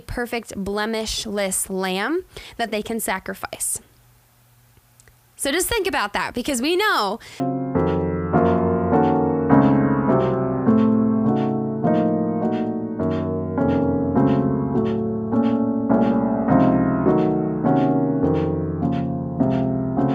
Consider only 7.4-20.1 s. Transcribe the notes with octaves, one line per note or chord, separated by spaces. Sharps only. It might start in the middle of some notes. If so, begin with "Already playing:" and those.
Already playing: C#3 F#3 C4 F4
F2 D#3 F#3
F#2 F3 A#3
D#3 A#3 C#4 F#4 A4
C#2 C#3 A3 C4 D#4
C2 C3 F#3 C4
A2 A3 C4
C#3 A3 D#4 F#4
A2 F3 A#3 D#4
A#2 A3 D#4 F#4
F#2 D#3 A#3
F2 C3 D#3 A#3 C#4
C#2 C#3 F#3 A3 C4
A2 F#3 A3
A#2 A3 C#4
C2 A#2 A3 C#4
C#2 C3 F3 C4 D#4
D#3 F#3 A3 D#4 F#4
C3 D#3 A#3 C#4 F#4
F2 D#3 F#3
D#2 C#3 F3
C#2 C3 F3
C#3 A3 C4 F#4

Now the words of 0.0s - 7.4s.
perfect blemishless lamb that they can sacrifice. So just think about that because we know